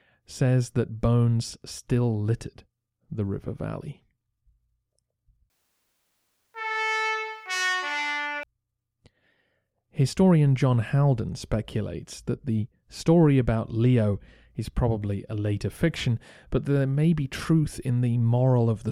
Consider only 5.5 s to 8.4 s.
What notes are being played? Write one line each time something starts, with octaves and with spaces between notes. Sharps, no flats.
A4
F#4
D4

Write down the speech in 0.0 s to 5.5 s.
says that bones still littered the river valley.